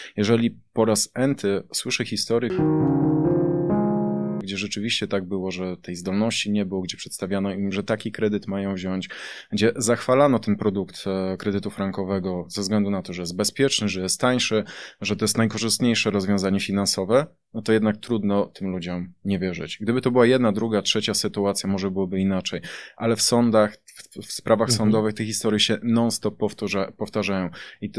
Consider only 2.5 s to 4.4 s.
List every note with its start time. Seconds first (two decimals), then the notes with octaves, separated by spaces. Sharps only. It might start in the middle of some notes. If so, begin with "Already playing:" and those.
Already playing: F#3
2.58 D#3
2.80 C#3
3.02 D#3
3.24 F3
3.70 G#3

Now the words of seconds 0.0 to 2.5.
jeżeli po raz enty słyszę historię,